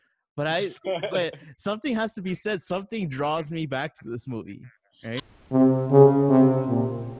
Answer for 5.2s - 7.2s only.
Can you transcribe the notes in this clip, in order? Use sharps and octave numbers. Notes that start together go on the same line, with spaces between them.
C3
C#3
C3
A#2